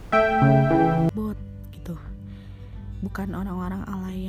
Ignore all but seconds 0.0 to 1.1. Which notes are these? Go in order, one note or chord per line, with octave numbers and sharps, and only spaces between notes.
A3 E5 G5
C#3
E3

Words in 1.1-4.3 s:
bot gitu. Bukan orang-orang alay